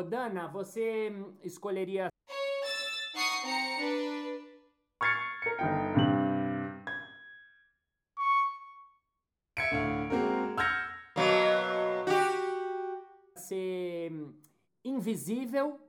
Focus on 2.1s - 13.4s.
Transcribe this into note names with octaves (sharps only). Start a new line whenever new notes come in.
C#5
E6 A6
D#4 F#5 C#6 D#6 C7 C#7
C4 A#5 C#7
D4 B4
C#6 F6 G#6 A6 C7 C#7
A#4 C#7
G1 D#4 G5
G2 C3 F#7
G#6
C#6
E5 G#6 C#7 D7
D2 A2 F5
G#3 A#3 C4 F#4 A#4
E6 F6 G6 G#6 A#6 C#7
B2 F#3 A#3
F#4 G4